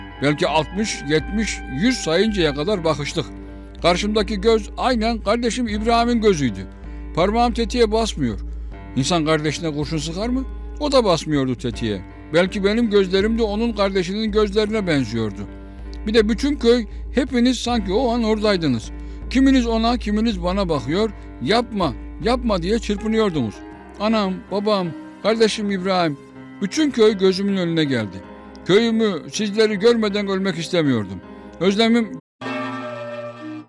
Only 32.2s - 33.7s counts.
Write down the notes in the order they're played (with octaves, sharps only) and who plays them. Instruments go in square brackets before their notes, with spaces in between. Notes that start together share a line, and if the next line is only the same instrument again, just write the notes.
[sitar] A#2 A4 [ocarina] C4
[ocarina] D5
D#4